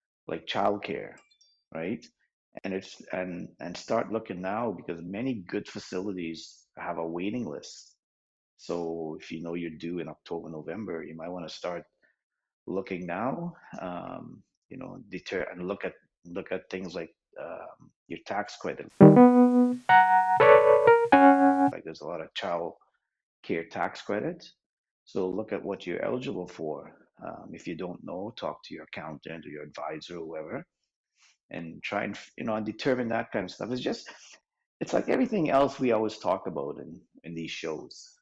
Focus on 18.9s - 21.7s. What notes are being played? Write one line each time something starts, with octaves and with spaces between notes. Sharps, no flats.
D#3 G3
B3
F#5 A#5
A4 B4 C#5 D5 B5
A#4
C#4 F#5 G#5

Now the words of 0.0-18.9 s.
like childcare, right? And it's and and start looking now because many good facilities have a waiting list so if you know you're due in October, November, you might want to start looking now. Um, you know, deter and look at look at things like um, your tax credit.